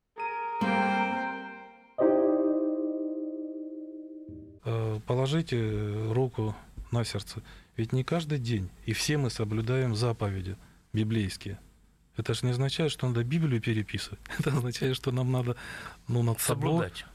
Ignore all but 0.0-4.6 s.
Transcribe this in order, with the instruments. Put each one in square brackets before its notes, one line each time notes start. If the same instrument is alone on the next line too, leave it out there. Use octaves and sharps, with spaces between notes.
[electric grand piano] G#4 D#7 [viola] A#4
[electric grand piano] G3 C4 [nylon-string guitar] A#3 [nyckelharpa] C5 G5
[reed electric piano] D#4 E4 G4 C5 D5 D#5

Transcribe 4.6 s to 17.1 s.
положите руку на сердце. Ведь не каждый день, и все мы соблюдаем заповеди библейские. Это же не означает, что надо Библию переписывать. Это означает, что нам надо ну, над собой Соблюдать.